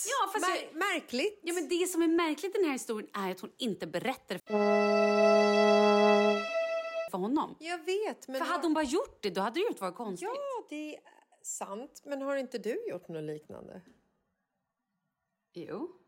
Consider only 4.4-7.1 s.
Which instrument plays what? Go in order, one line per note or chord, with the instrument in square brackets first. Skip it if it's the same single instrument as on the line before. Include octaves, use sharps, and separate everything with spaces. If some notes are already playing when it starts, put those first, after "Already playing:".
[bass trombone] G#3 [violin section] E5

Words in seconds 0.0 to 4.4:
Ja, Mär- jag- Märkligt. Ja men det som är märkligt i den här historien är att hon inte berättade